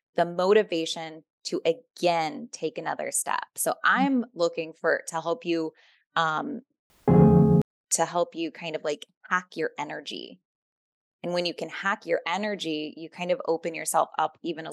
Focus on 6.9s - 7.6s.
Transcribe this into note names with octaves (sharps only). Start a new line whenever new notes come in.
F2 D3 F3 A3 C4 G#4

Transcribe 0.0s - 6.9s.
the motivation to again take another step. So mm. I'm looking for to help you um